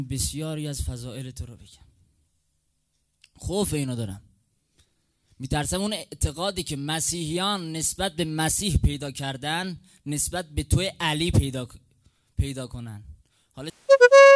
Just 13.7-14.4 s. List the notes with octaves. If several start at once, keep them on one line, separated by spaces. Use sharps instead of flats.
C#5
B4
C#5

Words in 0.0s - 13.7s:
بسیاری از فضائل تو رو بگم. خوف اینو دارم. میترسم اون اعتقادی که مسیحیان نسبت به مسیح پیدا کردن نسبت به تو علی پیدا, پیدا کنن. حالا